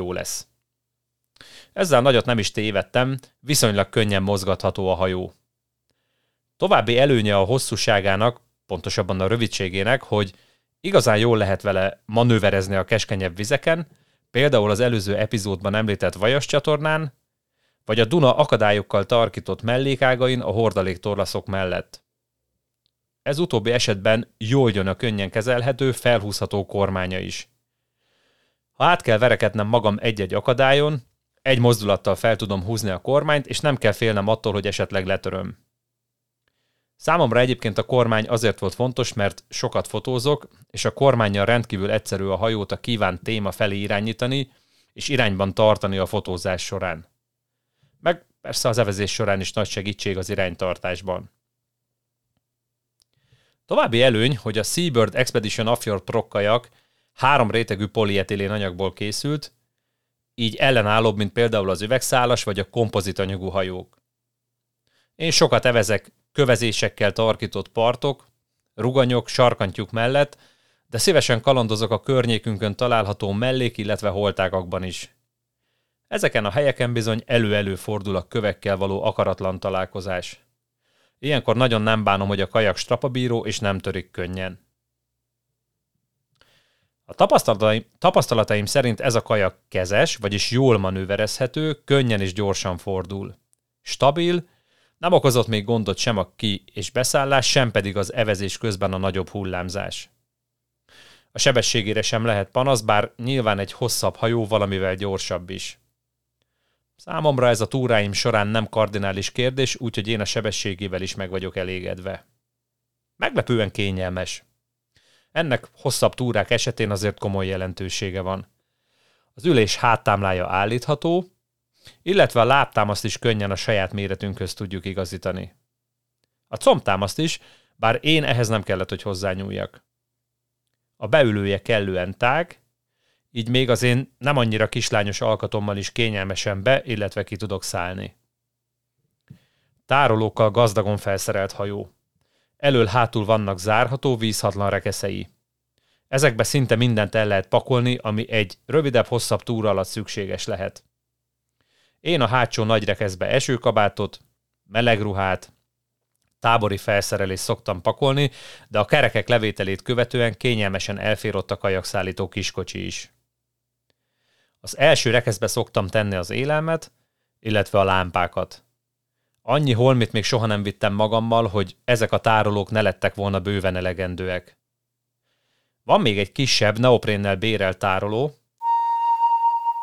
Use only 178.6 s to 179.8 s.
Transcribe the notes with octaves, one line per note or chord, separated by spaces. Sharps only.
A#5